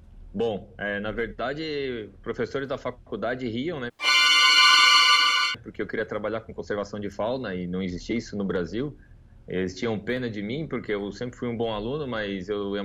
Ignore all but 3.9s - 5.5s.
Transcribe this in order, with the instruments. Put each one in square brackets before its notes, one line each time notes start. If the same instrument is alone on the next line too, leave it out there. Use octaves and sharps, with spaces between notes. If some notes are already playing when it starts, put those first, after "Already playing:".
[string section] C6 D6 F6 F#6 C#7